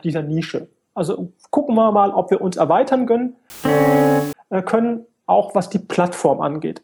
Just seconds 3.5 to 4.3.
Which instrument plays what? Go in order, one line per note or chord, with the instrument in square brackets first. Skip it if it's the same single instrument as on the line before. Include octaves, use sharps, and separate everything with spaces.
[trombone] D3 [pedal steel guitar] C4 C#4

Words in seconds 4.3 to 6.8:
äh, können auch was die Plattform angeht.